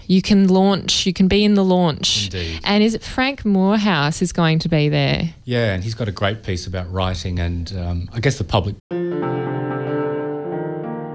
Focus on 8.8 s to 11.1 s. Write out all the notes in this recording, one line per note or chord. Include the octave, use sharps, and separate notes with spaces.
F3
D3
C3
D3
C3
D3
C3
D3
D3
D3
F3
D#3
A#3